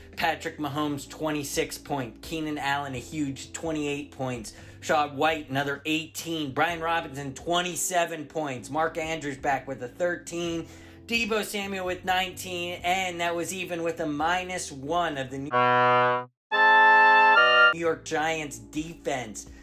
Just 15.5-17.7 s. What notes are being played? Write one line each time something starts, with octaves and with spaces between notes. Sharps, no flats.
B2
G#3 C4 A5
B2 D5 D#5 F6